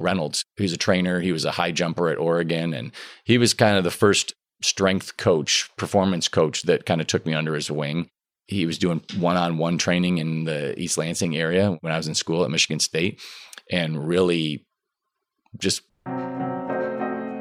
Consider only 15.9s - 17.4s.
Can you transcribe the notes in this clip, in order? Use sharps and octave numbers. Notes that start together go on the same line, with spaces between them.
C3 F#3 C4
C3 F#3 C4
A3 C4 F#4 C5 D#5
A3 C4 F#4 C5 D#5